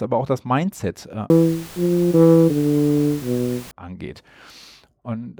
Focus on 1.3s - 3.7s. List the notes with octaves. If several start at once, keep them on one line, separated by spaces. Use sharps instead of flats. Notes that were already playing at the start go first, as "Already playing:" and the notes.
Already playing: E3
F3
E3
D3
B2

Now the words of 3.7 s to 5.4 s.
angeht. Und